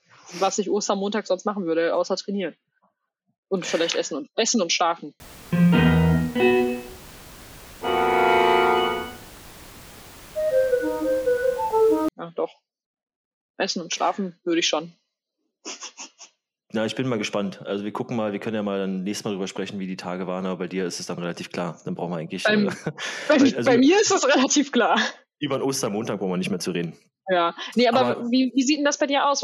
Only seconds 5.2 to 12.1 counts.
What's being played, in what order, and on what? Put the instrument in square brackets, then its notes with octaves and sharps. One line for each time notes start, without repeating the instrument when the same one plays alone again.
[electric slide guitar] F3
E2 E3 B3 D#4 A#4
B3 F#4
[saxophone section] F2 A#3 B3 F#4 F#5
[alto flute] D#5
C5
B4
D#4
C5
B4
C5
A5
A4
D#4